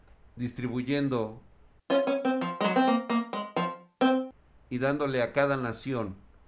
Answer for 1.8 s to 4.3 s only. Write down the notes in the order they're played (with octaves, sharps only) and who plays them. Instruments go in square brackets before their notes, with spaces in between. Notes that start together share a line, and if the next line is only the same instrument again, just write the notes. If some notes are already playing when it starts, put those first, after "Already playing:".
[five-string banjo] C#4 F4
C#4
C4
F3
G#3
F#3
C4
A#3
A#3
G#3
F3
C4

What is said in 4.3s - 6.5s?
y dándole a cada nación